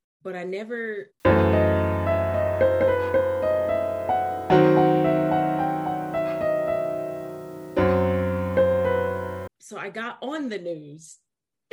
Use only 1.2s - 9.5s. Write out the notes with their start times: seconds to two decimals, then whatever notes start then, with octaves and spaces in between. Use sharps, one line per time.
1.25 F#2 E3 A3 C5
1.52 D#5
2.06 E5
2.34 D#5
2.61 C5
2.81 C5
2.88 B4
3.14 C5
3.42 D#5
3.69 E5
4.09 F#5
4.50 D#3 F#3 C4 F#4 F#5
4.77 F#5
5.04 E5
5.31 F#5
5.59 G5
5.86 F#5
6.14 E5
6.41 D#5
6.68 E5
7.76 F#2 F#3 C4
8.57 C5
8.85 B4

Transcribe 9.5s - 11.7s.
So I got on the news